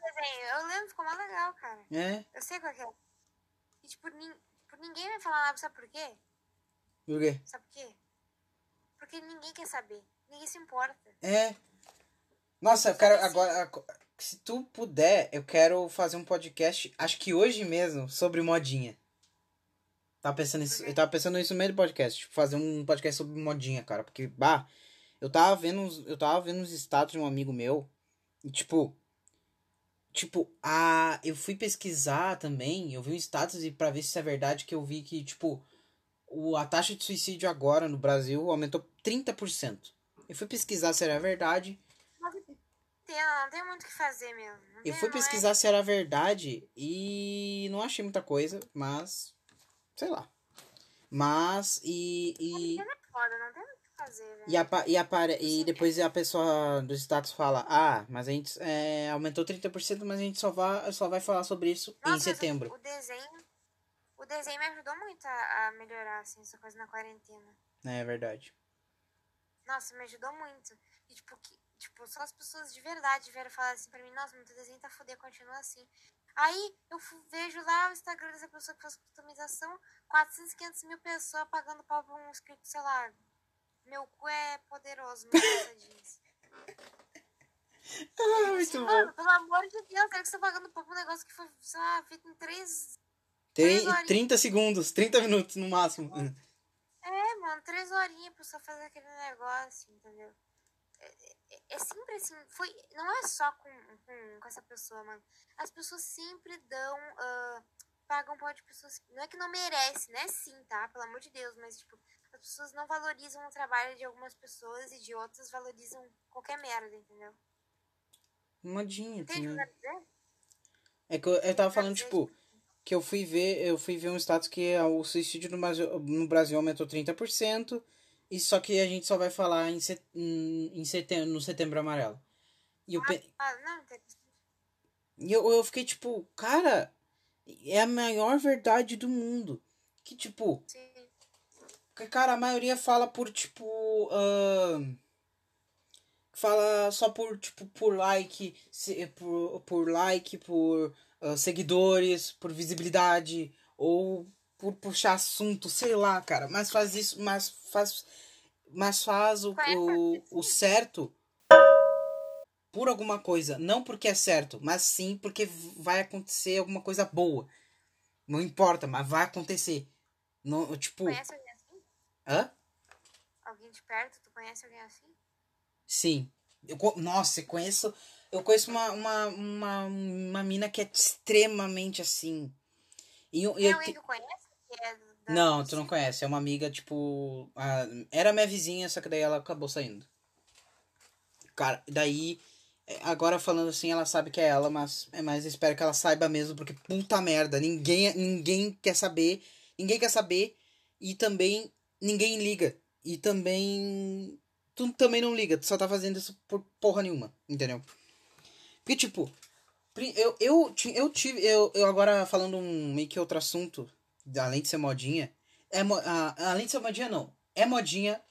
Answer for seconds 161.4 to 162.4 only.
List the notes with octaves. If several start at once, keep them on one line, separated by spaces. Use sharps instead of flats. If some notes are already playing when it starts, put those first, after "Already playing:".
C#5 D#5 B5 D#6